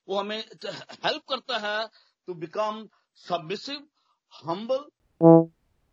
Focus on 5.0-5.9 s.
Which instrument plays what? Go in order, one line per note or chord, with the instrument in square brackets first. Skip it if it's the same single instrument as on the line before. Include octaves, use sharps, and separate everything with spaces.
[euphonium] E3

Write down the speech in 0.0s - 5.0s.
वो हमें हेल्प करता है to become submissive humble